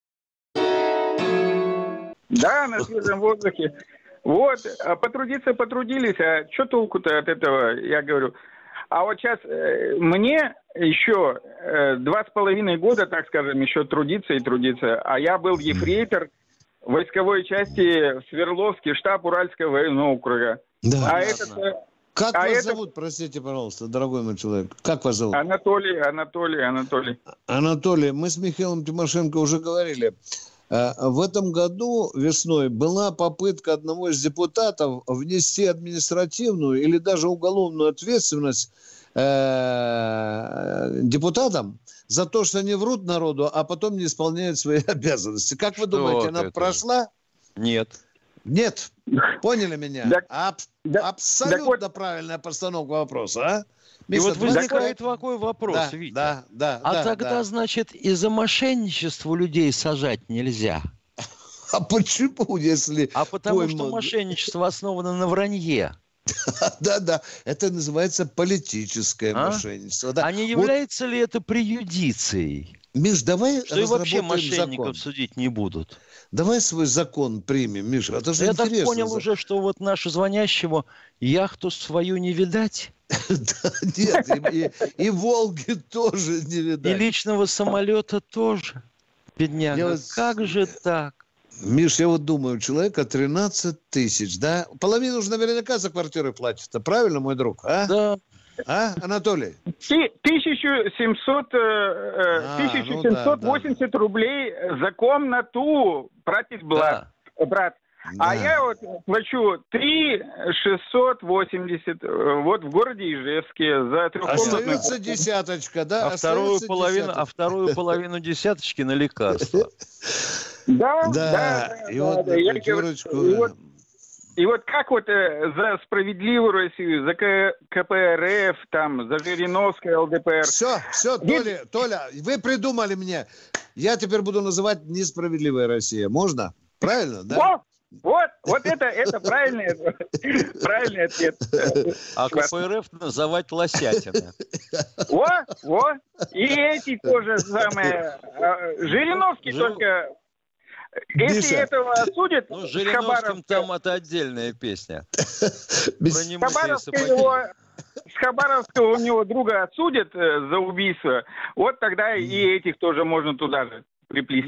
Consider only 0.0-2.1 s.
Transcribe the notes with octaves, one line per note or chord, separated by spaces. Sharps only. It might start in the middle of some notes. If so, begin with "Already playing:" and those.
C#4 D#4 E4 F#4 A4
F3 F#3 A3 E4 C#5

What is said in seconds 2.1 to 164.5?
Да, на свежем воздухе. Вот, а потрудиться потрудились, а что толку-то от этого, я говорю. А вот сейчас э, мне еще э, два с половиной года, так скажем, еще трудиться и трудиться. А я был ефрейтор войсковой части в Свердловске, штаб Уральского военного округа. Да. а этот, э, Как а вас это- зовут, простите, пожалуйста, дорогой мой человек? Как вас зовут? Анатолий, Анатолий, Анатолий. Анатолий, мы с Михаилом Тимошенко уже говорили. Э, В этом году весной была попытка одного из депутатов внести административную или даже уголовную ответственность э, депутатам за то, что они врут народу, а потом не исполняют свои обязанности. Как вы Что думаете, она ты? прошла? Нет. Нет. Поняли меня? Да- Аб- да- абсолютно так правильная постановка вопроса, а? И Миша, вот возникает года- такой вопрос, Да, Витя. да, да, А да, тогда, да. значит, из-за мошенничества людей сажать нельзя. А почему, если... А потому пойман- что мошенничество основано на вранье. Да, да, это называется политическое А? мошенничество. Да. А не Вот, является ли это преюдицией? Миш, давай Что и вообще мошенников закон. судить не будут. Давай свой закон примем, Миша. Это же Я так понял уже, что вот нашу звонящему яхту свою не видать, Да, Нет, и, и- и Волги тоже не и видать. личного самолета тоже. Бедняга, Я вот- как же так? Миш, я вот думаю, у человека 13 тысяч, да? Половину же наверняка за квартиры платит. правильно, мой друг? А? Да. А, Анатолий? Ти- 1700, э, э, А, 1780 рублей за комнату платит брат. брат. А Да. я вот плачу 3 680 э, вот в городе Ижевске за трехкомнатную. Остается десяточка, да? А вторую, половину, десяточка. а вторую половину десяточки на лекарства. Да, Да, да, и да, вот да, на пятерочку, и вот- как вот э, за справедливую Россию, за К- КПРФ, там, за Жириновское ЛДПР. Все, все, Толя, Толя, вы придумали мне. Я теперь буду называть несправедливая Россия. Можно? Правильно, да? Вот, вот, вот это, это правильный, правильный ответ. А КПРФ называть лосятина. Во, во. И эти тоже самое. а, Жириновский Жир- только... Если Миша. этого осудят, Ну, с Жириновским там это отдельная песня. Без- Про с Хабаровска у него друга отсудят э, за убийство, вот тогда и этих тоже можно туда же приплести.